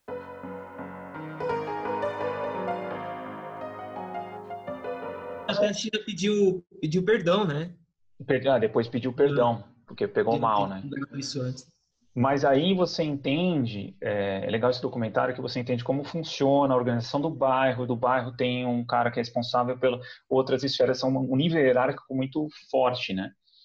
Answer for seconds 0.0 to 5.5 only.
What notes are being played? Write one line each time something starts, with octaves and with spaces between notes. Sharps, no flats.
F#1 B4
F#2
F#1
D#3
B4
G#1 A#4
G#4
G#2 B4
D5
G#1 B4
D5
F#3
F5
G#1
G#2
G#1 D#5
F#5
F#3 G#5
F5
G#3
F5
F2 D5
B4
F#1 A#4